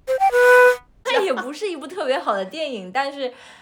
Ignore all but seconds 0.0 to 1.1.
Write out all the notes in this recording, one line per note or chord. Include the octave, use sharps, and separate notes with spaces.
C5
G5
B4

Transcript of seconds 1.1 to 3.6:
那也不是一部特别好的电影，但是。